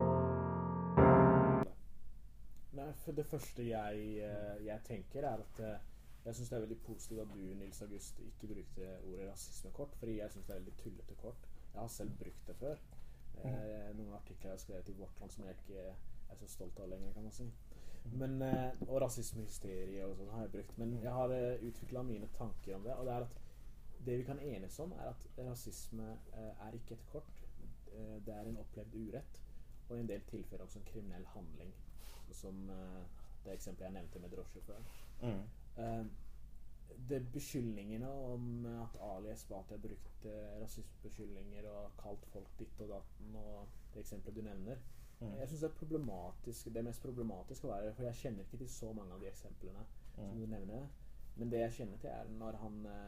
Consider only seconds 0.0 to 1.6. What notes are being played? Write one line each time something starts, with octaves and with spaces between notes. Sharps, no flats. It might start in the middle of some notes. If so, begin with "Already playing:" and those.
Already playing: F2 C3 F3 A#3
C#2 C3 F3 A#3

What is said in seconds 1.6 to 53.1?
det? Nei, for Det første jeg, eh, jeg tenker, er at eh, jeg syns det er veldig positivt at du, Nils August, ikke brukte ordet rasismekort. Fordi jeg syns det er veldig tullete kort. Jeg har selv brukt det før. Eh, noen artikler jeg har skrevet i Vårt Land som jeg ikke er så stolt av lenger, kan man si. Men, eh, og rasismehysterie og sånn har jeg brukt. Men jeg har uh, utvikla mine tanker om det. Og det er at det vi kan enes om, er at rasisme eh, er ikke et kort. Eh, det er en opplevd urett. Og i en del tilfeller også en kriminell handling. Som eh, det eksempelet jeg nevnte med drosjesjåføren. Eh, det beskyldningene om at Ali Esbati har brukt eh, rasismebeskyldninger og kalt folk ditt og datten, og det eksempelet du nevner Jeg syns det er problematisk Det mest problematiske var For jeg kjenner ikke til så mange av de eksemplene som du nevner. Men det jeg kjenner til, er når han